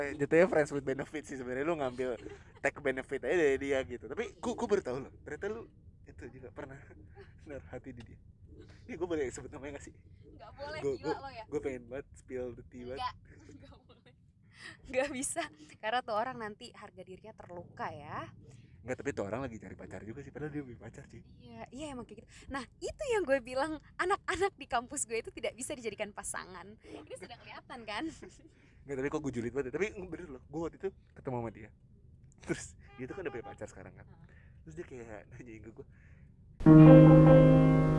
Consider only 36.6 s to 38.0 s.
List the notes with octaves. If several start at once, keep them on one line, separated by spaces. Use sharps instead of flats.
D#3
C4
C4
C4